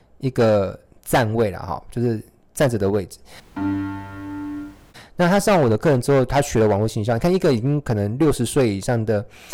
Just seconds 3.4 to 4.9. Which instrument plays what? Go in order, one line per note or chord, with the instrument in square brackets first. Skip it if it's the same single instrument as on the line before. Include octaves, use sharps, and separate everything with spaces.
[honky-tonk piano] G2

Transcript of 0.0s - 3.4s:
一个站位了哈，就是站着的位置。